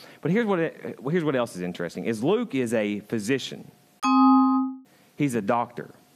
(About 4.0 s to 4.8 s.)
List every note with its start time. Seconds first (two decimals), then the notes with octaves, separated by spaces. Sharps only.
4.03 C4 G#5 D#6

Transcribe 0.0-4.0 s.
But here's what, it, here's what else is interesting is Luke is a physician.